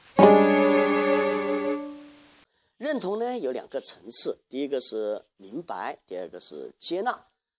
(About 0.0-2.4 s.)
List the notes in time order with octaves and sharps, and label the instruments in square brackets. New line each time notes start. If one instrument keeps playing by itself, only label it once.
[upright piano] G3 [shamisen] G#3 C#4 [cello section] D4 C#5 [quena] G#4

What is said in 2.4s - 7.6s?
认同呢有两个层次，第一个是明白，第二个是接纳，